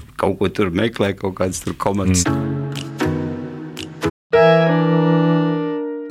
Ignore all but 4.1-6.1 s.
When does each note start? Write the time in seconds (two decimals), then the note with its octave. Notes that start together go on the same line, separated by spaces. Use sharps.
4.33 E3 A#4 E5 G#5
4.69 D4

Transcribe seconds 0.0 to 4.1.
kaut ko tur meklē, kaut kādas tur komandas. Mm.